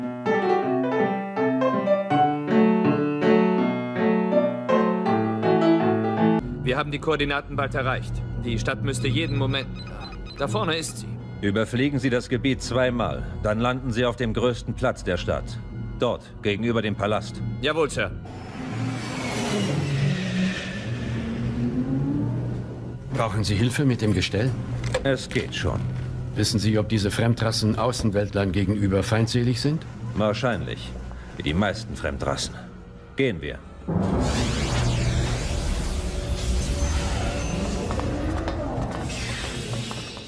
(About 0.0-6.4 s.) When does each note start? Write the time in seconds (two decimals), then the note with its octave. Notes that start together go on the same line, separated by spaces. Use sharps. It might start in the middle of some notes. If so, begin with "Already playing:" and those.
Already playing: B2
0.26 G3 A4
0.34 G4
0.42 F#4
0.49 G4
0.62 C3 F#4
0.83 B4
0.91 A4
0.99 G3 G4
1.36 C3 A4
1.61 C5
1.73 G3
1.86 D5
2.10 D3 F#5
2.47 F#3 A3
2.85 D3
3.21 F#3 A3
3.58 B2
3.96 F#3 A3
4.32 B2 D5
4.69 F#3 A3 C5
5.06 A2 G4
5.24 G4
5.43 E3 A3 F#4
5.61 E4
5.80 A2 F#4
6.04 G4
6.17 E3 A3